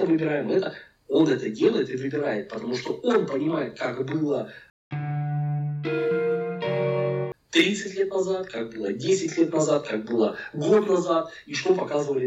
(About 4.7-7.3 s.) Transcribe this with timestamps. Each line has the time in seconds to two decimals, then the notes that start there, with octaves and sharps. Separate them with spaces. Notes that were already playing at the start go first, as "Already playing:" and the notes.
4.92 D3
5.85 E4 F4 A#4
6.11 F3
6.62 C#3 F#3 A#4 D5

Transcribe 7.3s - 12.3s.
30 лет назад, как было 10 лет назад, как было год назад, и что показывали